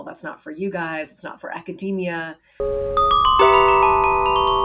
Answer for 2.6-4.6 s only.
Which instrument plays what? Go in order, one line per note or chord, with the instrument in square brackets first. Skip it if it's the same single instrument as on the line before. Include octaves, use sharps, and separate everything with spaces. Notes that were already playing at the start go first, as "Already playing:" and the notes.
Already playing: [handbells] G#4 C#5
[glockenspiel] D#6
D6
C6
[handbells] G4 B4 E5 [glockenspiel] A#5
[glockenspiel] B5
A#5
A5
A5
B5
C#6
C#6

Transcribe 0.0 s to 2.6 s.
That's not for you guys. It's not for academia.